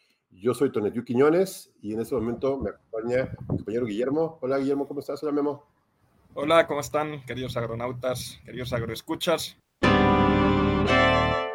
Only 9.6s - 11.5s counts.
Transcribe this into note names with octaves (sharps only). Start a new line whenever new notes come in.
D1 G#2 G3 B3 C4 D4 D5
D#1 D#2 C4 A4 C5 D5 E5 F#5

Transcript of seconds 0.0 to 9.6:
Yo soy Tonetiu Quiñones y en este momento me acompaña mi compañero Guillermo. Hola Guillermo, ¿cómo estás? Hola Memo. Hola, ¿cómo están, queridos agronautas, queridos agroescuchas?